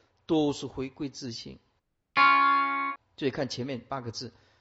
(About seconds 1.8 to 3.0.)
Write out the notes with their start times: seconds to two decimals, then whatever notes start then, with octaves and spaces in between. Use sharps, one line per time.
2.17 C#4 F4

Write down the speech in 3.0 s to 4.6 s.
注意看前面八个字：